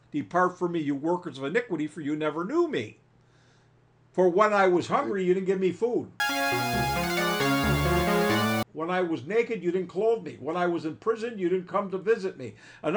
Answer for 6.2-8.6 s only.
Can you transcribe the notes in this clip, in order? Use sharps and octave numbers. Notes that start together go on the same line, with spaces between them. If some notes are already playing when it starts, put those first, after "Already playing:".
Already playing: F5 G#5
C#4
B2
C#2
F3 G#5
F#5
F5
G#3 D5 F#5
C#3 C#5 F5
D2
F3
G#3
A2 D5 F#5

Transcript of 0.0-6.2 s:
Depart from me, you workers of iniquity, for you never knew me. For when I was hungry, you didn't give me food.